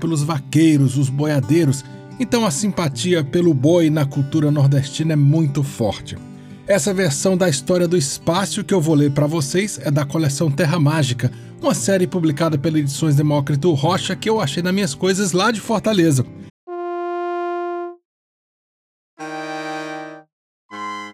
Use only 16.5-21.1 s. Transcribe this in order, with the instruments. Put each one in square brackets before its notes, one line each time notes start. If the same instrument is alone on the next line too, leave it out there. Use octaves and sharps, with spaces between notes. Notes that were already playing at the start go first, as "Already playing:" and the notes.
[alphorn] F4
[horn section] D#3 E4 D5 D#5 G5
G#2 B5 C6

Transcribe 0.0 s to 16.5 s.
pelos vaqueiros, os boiadeiros, então a simpatia pelo boi na cultura nordestina é muito forte. Essa versão da história do espaço que eu vou ler para vocês é da coleção Terra Mágica, uma série publicada pela Edições Demócrito Rocha que eu achei nas minhas coisas lá de Fortaleza.